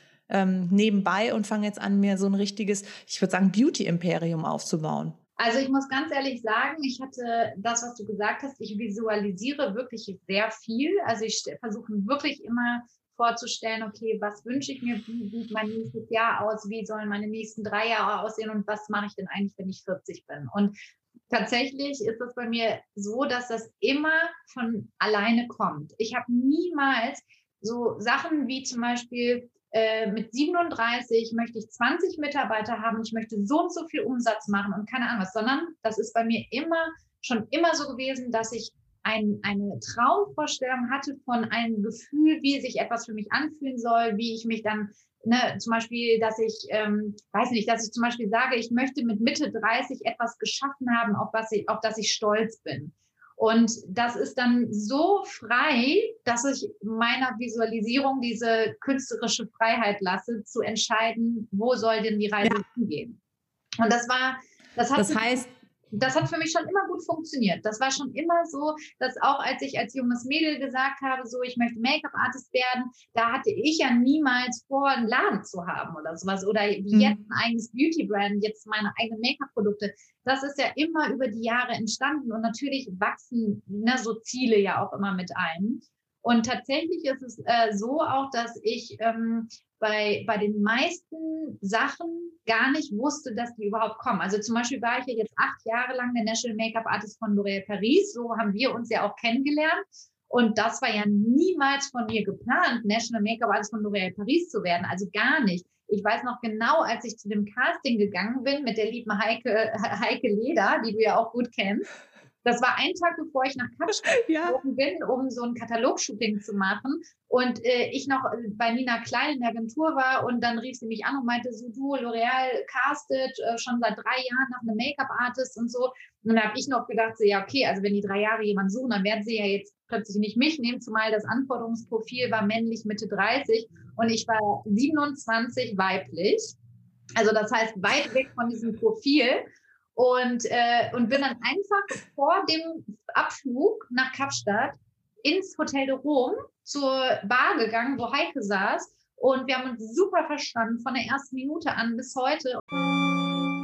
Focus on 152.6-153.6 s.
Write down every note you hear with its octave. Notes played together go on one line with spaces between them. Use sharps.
F3 C#4 D6